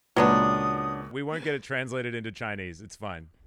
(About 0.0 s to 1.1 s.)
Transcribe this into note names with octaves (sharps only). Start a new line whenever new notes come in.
C#2 A#2 F#3 B3 D4 D#6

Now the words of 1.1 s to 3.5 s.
We won't get it translated into Chinese. It's fine.